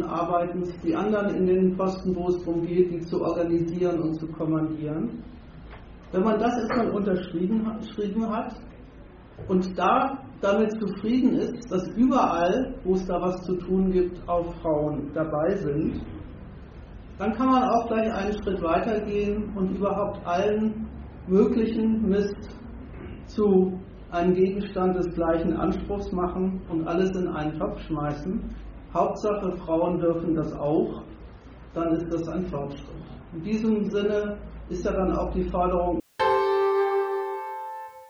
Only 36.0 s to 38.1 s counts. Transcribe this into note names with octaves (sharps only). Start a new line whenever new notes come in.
G4 A4 C5